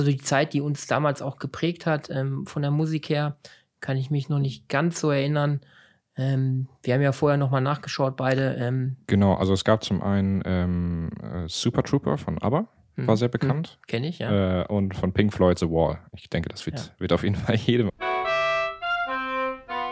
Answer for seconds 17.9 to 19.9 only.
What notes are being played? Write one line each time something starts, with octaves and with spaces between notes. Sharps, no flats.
A2 B3 E4 F#4
G4 E5
F5
C4
B3 F4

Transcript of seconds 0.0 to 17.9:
die Zeit, die uns damals auch geprägt hat, ähm, von der Musik her kann ich mich noch nicht ganz so erinnern. Ähm, wir haben ja vorher nochmal nachgeschaut, beide. Ähm, genau, also es gab zum einen ähm, äh, Super Trooper von ABBA, hm, war sehr hm, bekannt. Hm, Kenne ich, ja. Äh, und von Pink Floyd The Wall. Ich denke, das wird, ja. wird auf jeden Fall jedem